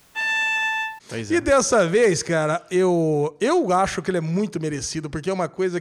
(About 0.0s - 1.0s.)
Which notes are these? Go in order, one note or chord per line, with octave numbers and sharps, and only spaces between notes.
A5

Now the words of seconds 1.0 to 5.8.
Pois e é. dessa vez, cara, eu, eu acho que ele é muito merecido, porque é uma coisa